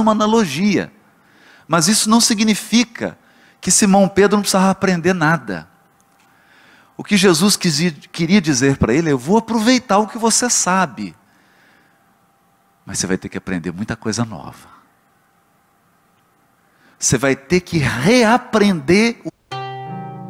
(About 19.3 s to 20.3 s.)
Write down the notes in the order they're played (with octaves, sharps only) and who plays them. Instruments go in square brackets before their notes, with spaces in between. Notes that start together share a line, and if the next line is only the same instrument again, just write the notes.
[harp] C3 [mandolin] G4
[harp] D#3 F#3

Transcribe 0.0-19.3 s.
uma analogia. Mas isso não significa que Simão Pedro não precisava aprender nada. O que Jesus quis, queria dizer para ele é: eu vou aproveitar o que você sabe, mas você vai ter que aprender muita coisa nova. Você vai ter que reaprender o